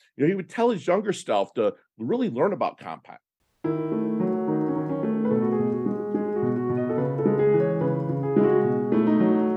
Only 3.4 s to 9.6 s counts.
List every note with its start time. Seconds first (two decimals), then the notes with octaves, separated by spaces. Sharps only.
3.64 D#3 E4
3.92 A3
4.20 F#3
4.47 D#3 D#4
4.68 C#4
4.75 D#3
4.89 C#4
5.03 A3
5.25 B4
5.30 B2 A4
5.42 F#4
5.52 G#4
5.59 B2
5.72 F#4
5.86 G#3
6.14 G#3 G#4
6.36 F#4
6.42 B2
6.56 F#4
6.69 B2
6.77 D#5
6.89 A4
6.97 C#3 B4
7.18 A4
7.25 G#3
7.39 G#4
7.53 E3
7.60 C#5
7.81 C#3 B4
8.09 C#3
8.23 G#4
8.36 G#3 E4
8.43 F#4
8.64 B2
8.92 A3 E4
9.07 D#4
9.20 F#3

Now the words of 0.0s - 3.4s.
You know, he would tell his younger self to really learn about compound